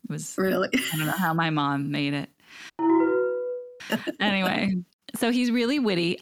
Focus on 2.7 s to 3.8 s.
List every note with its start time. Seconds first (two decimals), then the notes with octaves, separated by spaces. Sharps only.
2.79 E4
2.90 F#4
3.00 B4